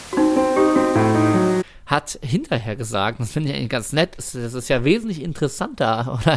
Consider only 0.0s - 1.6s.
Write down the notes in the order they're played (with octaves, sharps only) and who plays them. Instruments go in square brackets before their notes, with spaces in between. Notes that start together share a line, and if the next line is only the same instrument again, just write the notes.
[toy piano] F#4
[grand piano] C4 [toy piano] D#4
[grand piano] C4
[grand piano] D#4 [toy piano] G4
[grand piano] C4 [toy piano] F#4
[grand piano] A2
D#4
F#3